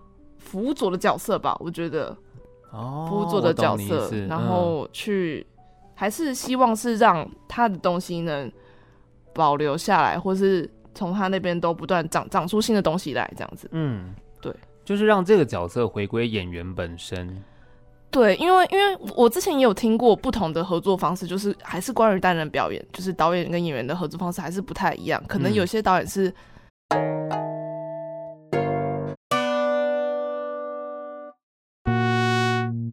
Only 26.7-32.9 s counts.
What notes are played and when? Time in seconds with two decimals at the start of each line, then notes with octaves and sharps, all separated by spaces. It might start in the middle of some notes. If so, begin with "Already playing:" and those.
26.91 D#3 A3 F#4 G#4 C#5 A#5
27.31 F#4 G#4 E5 A5
28.53 G1 F4 A#4 C#5 F5
29.31 B3 D4 D5
31.87 A#2 F#4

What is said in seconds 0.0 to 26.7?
辅佐的角色吧，我觉得。哦。辅佐的角色，然后去还是希望是让他的东西能保留下来，或是从他那边都不断长长出新的东西来，这样子。嗯，对，就是让这个角色回归演员本身。对，因为因为我之前也有听过不同的合作方式，就是还是关于单人表演，就是导演跟演员的合作方式还是不太一样，可能有些导演是。